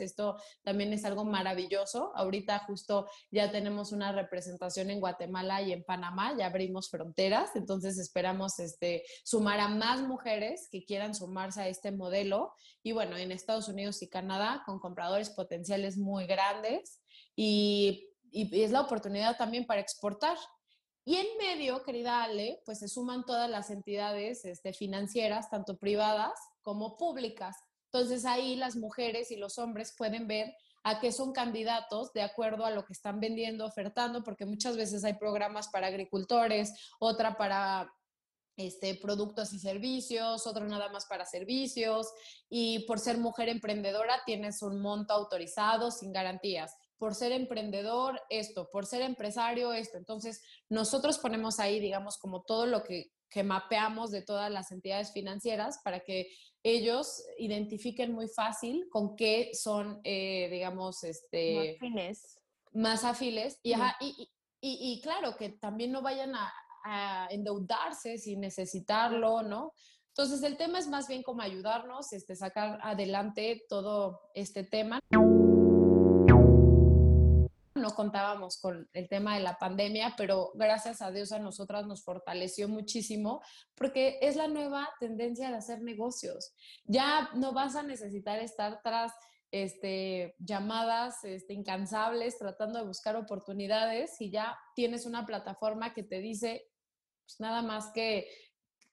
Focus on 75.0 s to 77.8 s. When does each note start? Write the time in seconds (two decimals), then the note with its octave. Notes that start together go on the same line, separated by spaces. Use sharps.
75.13 F#2 A3 F4
76.28 D#2 B2 A3 B3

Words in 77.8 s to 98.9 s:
No contábamos con el tema de la pandemia, pero gracias a Dios a nosotras nos fortaleció muchísimo porque es la nueva tendencia de hacer negocios. Ya no vas a necesitar estar tras este, llamadas este, incansables tratando de buscar oportunidades y ya tienes una plataforma que te dice pues, nada más que